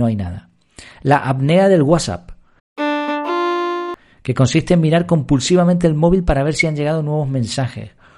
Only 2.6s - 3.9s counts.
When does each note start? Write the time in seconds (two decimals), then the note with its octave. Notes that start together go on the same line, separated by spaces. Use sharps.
2.78 D4
3.25 F4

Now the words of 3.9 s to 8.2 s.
que consiste en mirar compulsivamente el móvil para ver si han llegado nuevos mensajes.